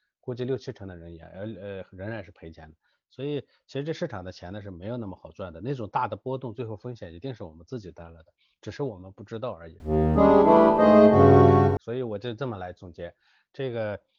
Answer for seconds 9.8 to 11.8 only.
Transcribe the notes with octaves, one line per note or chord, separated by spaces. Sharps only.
D#2
G3 G#3 C#4 D4 G#4
E3 G3 A3 D4 E4
G#2 A3 G#4 C5 D#5
G2 C#3 F#4